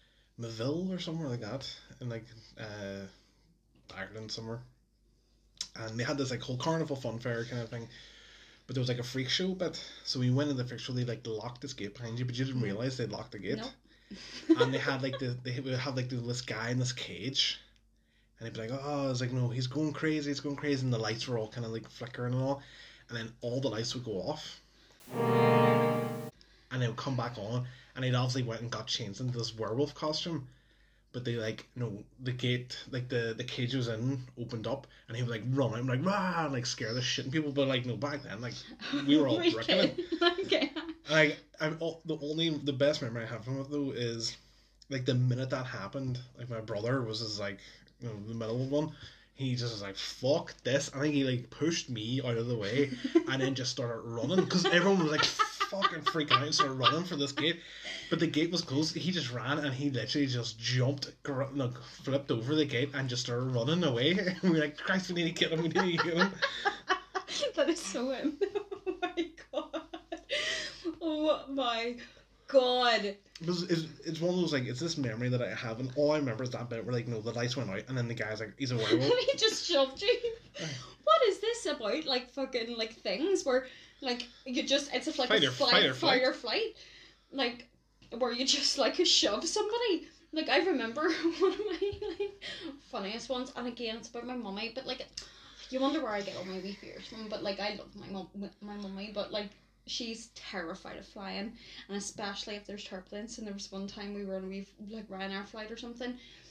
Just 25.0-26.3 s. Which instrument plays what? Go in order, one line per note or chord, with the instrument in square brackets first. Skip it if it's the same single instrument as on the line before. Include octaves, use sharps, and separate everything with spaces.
[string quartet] B2 D3 D#3 G3 G#3 A#3